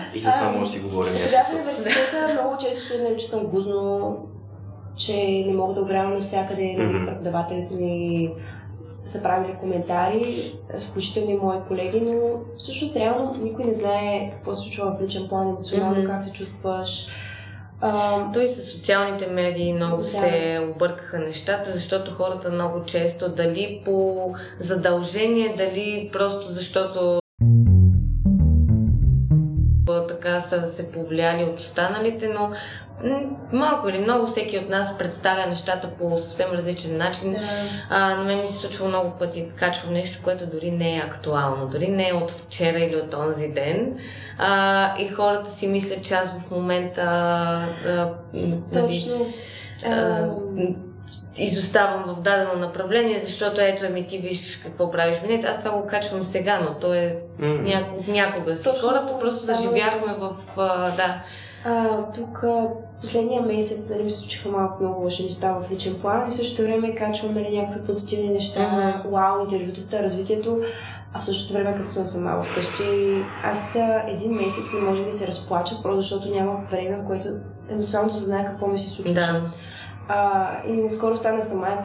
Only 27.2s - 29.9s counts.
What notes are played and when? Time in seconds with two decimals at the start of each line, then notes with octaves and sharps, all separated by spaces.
27.41 A#2
27.66 F#2
27.93 E1
28.25 G3
28.39 D#2
28.69 A2
28.87 E1
29.02 C2
29.31 D#3
29.56 D#1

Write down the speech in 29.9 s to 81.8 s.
така са се повлияли от останалите, но малко или много всеки от нас представя нещата по съвсем различен начин. А, на мен ми се случва много пъти да качвам нещо, което дори не е актуално, дори не е от вчера или от онзи ден. А, и хората си мислят, че аз в момента а, нали, точно. а, изоставам в дадено направление, защото ето еми ти виж какво правиш. Ми, Не, аз това го качвам сега, но то е М. няко, някога си. Точно, Хората просто само- заживяхме в... А, да. А, тук а, последния месец нали, ми се случиха малко много лоши неща в личен план и в същото време качвам нали, някакви позитивни неща, Мгм. вау, интервютата, развитието, а в същото време като съм сама вкъщи, аз а, един месец не може да се разплача, просто защото нямах време, в което емоционално се знае какво ми се случва. Да. А, и скоро станах сама,